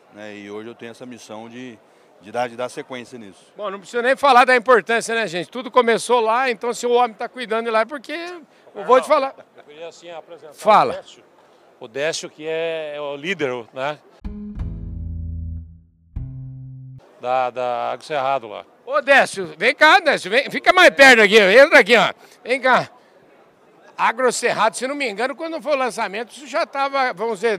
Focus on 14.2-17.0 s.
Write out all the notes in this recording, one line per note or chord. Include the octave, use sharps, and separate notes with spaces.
G#3
G#1 E2
C3